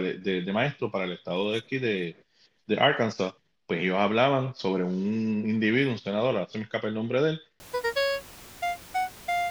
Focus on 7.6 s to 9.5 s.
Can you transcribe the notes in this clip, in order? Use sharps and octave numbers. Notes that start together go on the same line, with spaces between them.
B4
A#4
C#5
F5
F#5
F5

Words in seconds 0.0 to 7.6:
de, maestro para el estado de aquí de Arkansas, pues ellos hablaban sobre un individuo, un senador, ahora se me escapa el nombre de él,